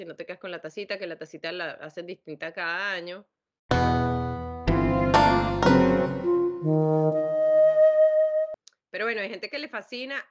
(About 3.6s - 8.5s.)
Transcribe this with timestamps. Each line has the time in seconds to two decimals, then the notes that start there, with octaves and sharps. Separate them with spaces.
3.71 E2 B2 B3
4.67 G1 E3 C4 F4
5.14 A3 A#3 D4
5.62 C#3 F#3 C4 A#4 B4
6.24 F4
6.62 D#3
7.13 D#5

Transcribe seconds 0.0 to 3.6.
no te quedas con la tacita, que la tacita la hacen distinta cada año.